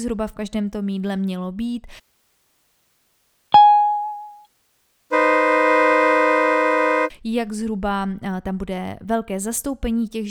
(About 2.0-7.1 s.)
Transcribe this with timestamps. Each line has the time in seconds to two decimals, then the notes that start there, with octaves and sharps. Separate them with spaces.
3.54 G#5
5.12 D#4 B4 C5